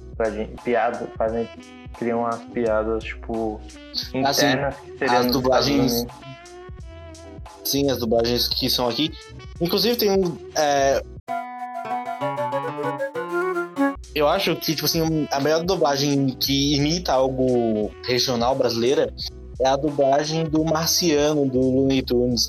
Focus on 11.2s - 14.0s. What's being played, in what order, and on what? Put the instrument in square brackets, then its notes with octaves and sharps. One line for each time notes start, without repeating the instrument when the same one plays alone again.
[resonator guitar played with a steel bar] B3 [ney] F5
[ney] F#5
F5
[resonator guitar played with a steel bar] A3
[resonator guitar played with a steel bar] B3 [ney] F#5
[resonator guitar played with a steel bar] B3 [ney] F5
[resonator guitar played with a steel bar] C#3 [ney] D5
[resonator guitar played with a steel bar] B2 [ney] D5
[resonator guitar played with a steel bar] C#3 [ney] C#5
[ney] B4
[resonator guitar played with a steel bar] D3
[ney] A4
[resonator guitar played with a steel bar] C#3 [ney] B4
[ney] C#5
[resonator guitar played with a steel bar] F3 [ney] B4
[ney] F4
F#4
F4
[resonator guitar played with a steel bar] F#3 [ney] C#4